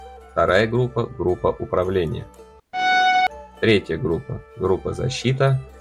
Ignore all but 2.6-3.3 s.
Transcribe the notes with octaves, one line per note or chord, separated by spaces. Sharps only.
F#5